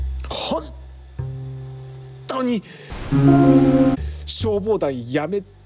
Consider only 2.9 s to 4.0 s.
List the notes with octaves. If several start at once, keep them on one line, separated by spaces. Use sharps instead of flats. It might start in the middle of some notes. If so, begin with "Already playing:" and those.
C#3
F4
C4
C4
C4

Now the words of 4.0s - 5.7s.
消防団やめ